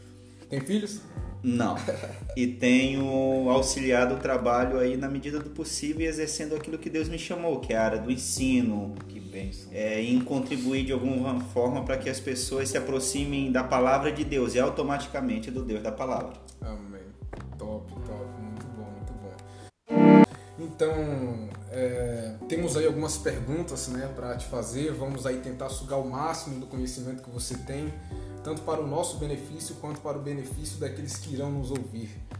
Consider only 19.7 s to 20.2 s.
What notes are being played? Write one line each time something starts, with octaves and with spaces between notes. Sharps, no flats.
E3 G3 A#3 D4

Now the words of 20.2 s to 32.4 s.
Então, é, temos aí algumas perguntas né, para te fazer. Vamos aí tentar sugar o máximo do conhecimento que você tem tanto para o nosso benefício quanto para o benefício daqueles que irão nos ouvir.